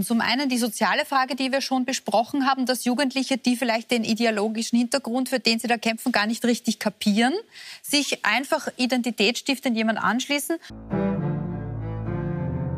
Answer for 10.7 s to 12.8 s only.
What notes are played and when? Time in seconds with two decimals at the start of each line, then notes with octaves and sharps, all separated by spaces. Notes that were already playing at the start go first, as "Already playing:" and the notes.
Already playing: A1 A2
10.90 E3 G3
11.20 A1 A2 D3 F3
11.49 D3
11.78 E3
12.07 D3 F3
12.36 F1 E2 C3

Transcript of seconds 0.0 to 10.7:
Zum einen die soziale Frage, die wir schon besprochen haben, dass Jugendliche, die vielleicht den ideologischen Hintergrund, für den sie da kämpfen, gar nicht richtig kapieren, sich einfach identitätsstiftend jemand anschließen.